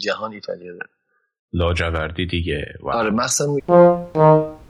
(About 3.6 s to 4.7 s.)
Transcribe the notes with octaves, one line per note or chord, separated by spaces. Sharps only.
F3
D#3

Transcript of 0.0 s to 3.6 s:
جهان ایتالیا داره. لاجوردی دیگه. واو. آره مثلا اون